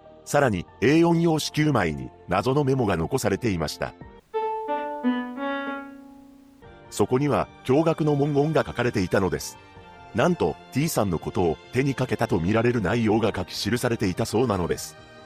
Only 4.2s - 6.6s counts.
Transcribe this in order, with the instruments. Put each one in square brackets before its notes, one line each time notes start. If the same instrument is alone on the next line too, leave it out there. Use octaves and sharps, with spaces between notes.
[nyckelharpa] A4
D4
B3
C#4